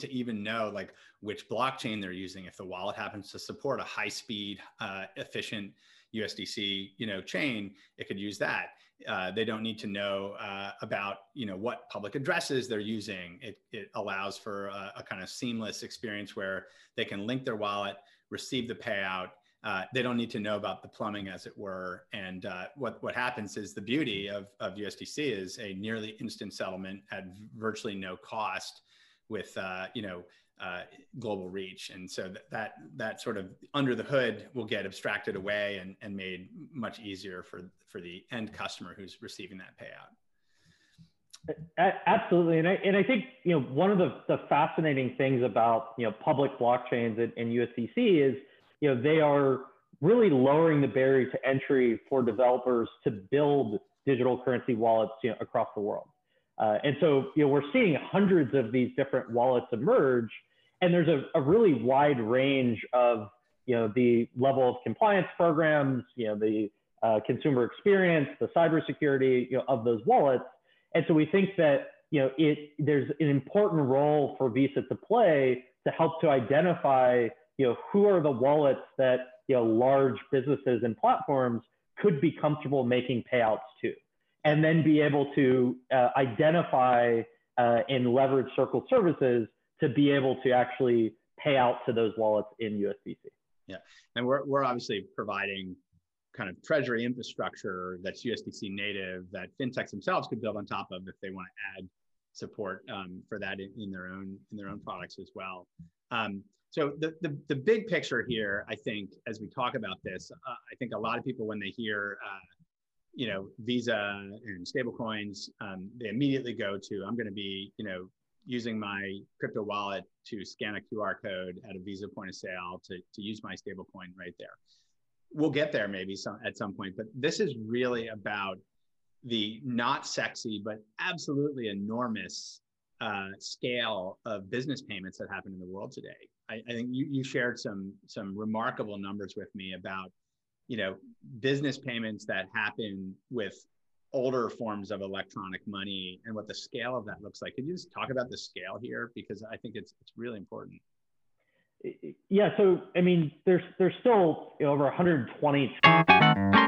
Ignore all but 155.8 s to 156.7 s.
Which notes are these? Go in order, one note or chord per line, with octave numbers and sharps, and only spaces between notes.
D#3 E3 G#4 C#5
F#2 F#4 G4 F#5 G#5
D#3 A3 C4 A4 F#5
G2
G3 A3 C#4 A#4 C6